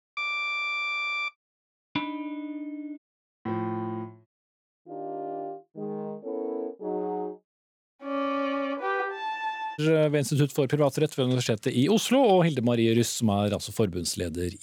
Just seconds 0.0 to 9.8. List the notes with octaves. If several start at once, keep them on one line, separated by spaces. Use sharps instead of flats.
D6
D4 D#4 B5
A2 F3
D#3 D4 D#4 F4 G4
D#3 G#3
B3 C#4 E4 A4 A#4 C#5
F#3 D#4 G#4
C#4 D5
G4 B4
A5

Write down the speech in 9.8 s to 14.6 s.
ved Institutt for privatrett ved Universitetet i Oslo, og Hilde Marie Ryss, som er altså forbundsleder